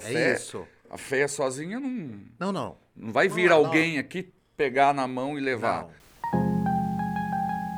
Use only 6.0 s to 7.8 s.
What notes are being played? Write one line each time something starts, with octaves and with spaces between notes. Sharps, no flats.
A#5
E2 C3 F3 G#3 G#5
G5
G#5
G#5
G5
G#5